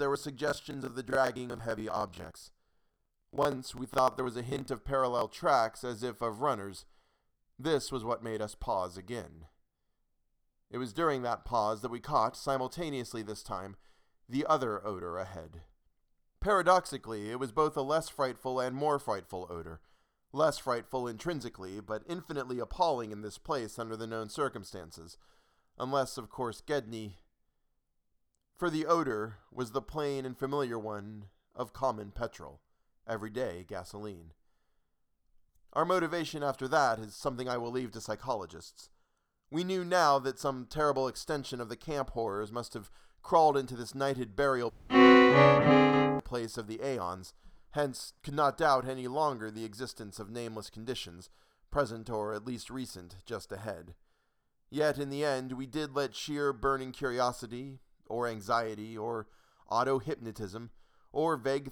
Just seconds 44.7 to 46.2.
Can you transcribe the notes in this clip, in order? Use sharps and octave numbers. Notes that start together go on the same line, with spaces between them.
C4 F#4 B4
C#3 D4
D3 C4 G#4